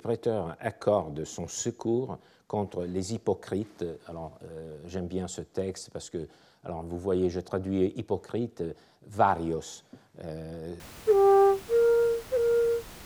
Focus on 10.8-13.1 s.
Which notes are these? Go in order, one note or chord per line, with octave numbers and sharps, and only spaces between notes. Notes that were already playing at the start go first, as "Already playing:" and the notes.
A4
G4
A#4
C5
A#4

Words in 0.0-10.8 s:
prêteur accorde son secours contre les hypocrites. Alors, euh, j'aime bien ce texte parce que, alors, vous voyez, je traduis hypocrite, varios, euh,